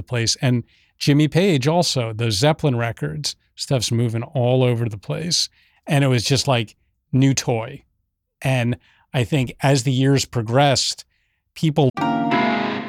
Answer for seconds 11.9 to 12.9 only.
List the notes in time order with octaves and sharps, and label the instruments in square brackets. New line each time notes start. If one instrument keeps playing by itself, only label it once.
[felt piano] D3 E3 C#4 [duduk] A#3 [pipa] G4 A#4
[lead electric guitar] C3 G#3 [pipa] E4 [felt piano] F#4 G#6 C7